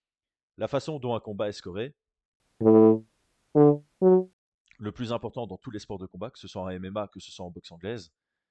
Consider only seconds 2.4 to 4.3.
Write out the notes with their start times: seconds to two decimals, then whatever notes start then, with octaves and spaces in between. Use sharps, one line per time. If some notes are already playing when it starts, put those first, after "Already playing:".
2.62 A2
3.55 D3
4.02 F#3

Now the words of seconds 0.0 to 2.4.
La façon dont un combat est scoré,